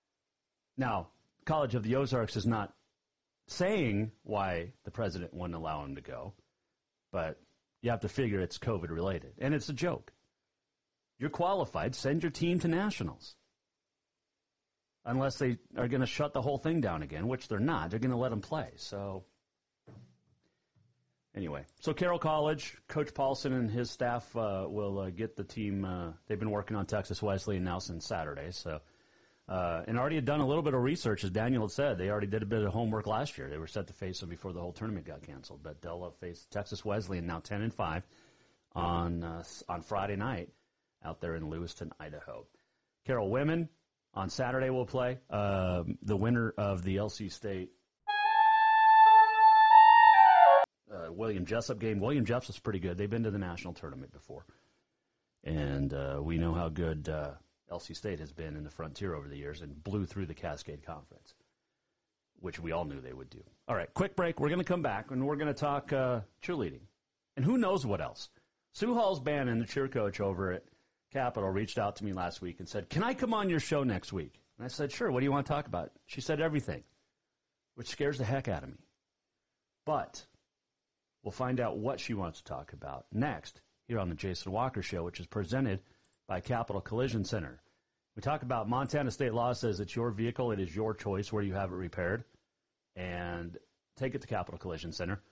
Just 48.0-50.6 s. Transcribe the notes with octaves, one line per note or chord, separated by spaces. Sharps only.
G#5
A5
A5
A5
A#5
A5
G5
F#5
F5
C#5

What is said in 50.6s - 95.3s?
uh, William Jessup game. William Jessup's pretty good. They've been to the national tournament before, and uh, we know how good uh, LC State has been in the Frontier over the years and blew through the Cascade Conference, which we all knew they would do. All right, quick break. We're going to come back and we're going to talk uh, cheerleading, and who knows what else. Sue Halls Bannon the cheer coach over at Capital, reached out to me last week and said, "Can I come on your show next week?" And I said, "Sure. What do you want to talk about?" She said everything, which scares the heck out of me. But we'll find out what she wants to talk about next here on the Jason Walker Show, which is presented by Capital Collision Center. We talk about Montana state law says it's your vehicle, it is your choice where you have it repaired, and take it to Capital Collision Center.